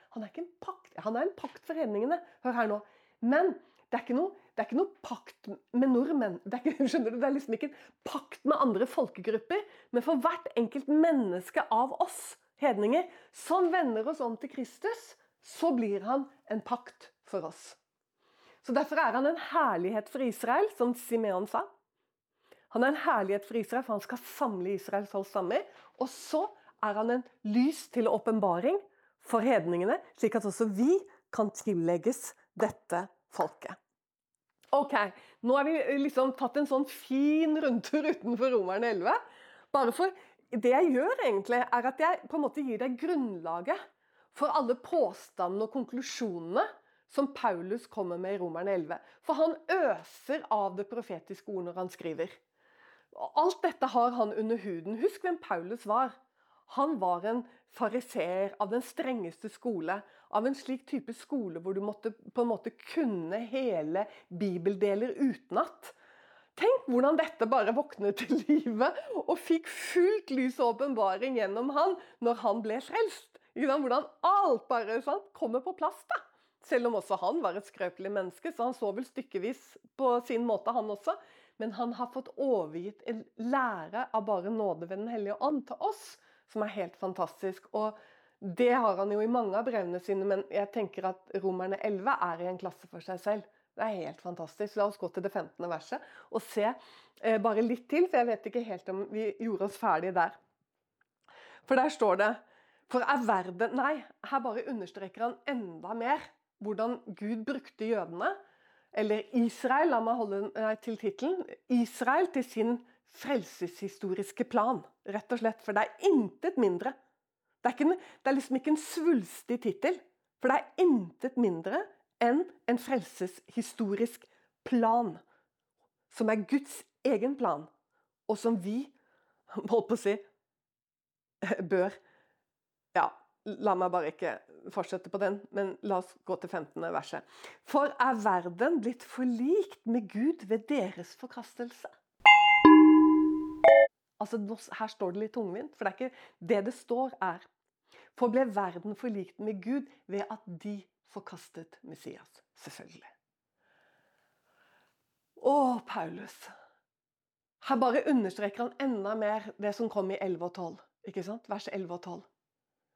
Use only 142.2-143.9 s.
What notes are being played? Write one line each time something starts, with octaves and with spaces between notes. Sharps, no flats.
G#5 C7 F7
D#4
C#5 E5